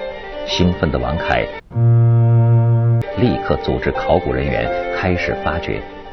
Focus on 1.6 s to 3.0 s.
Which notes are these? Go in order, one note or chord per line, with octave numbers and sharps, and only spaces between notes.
A#2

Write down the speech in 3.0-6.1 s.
立刻组织考古人员开始发掘，